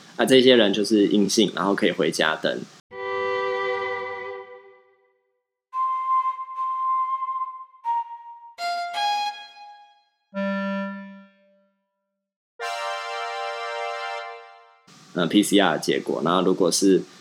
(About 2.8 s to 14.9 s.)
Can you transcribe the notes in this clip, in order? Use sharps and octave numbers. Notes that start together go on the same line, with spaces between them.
G4 B4
C6
C6
A#5
F5
G#5
G3
A#4 D5 F5 G5 C6 E6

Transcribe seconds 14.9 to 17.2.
呃 PCR 的结果。然后如果是